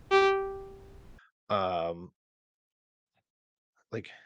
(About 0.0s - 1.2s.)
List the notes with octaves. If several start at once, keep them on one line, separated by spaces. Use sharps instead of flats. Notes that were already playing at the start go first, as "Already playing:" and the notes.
G4